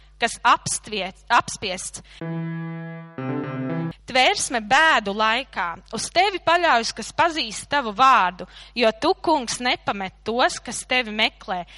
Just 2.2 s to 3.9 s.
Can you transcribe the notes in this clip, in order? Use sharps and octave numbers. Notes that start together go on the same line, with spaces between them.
E3
C3
D3
C3
C3
E3